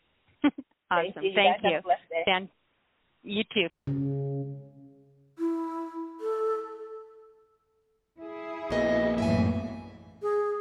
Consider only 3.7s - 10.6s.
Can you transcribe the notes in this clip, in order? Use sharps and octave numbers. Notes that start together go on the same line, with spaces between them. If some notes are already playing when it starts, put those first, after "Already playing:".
C#3
E4
A4
E4 G#4
A#1 A#3 B3 F#4 D#5
F#2 A2 E3 E5 G5 G#5
G#4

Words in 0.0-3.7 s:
Thank awesome. you. You Thank you. Fan- you too.